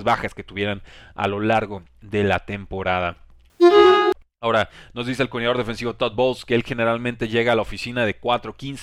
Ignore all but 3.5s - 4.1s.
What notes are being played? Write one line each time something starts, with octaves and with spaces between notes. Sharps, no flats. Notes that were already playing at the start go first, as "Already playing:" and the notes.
F4
G#4
F#4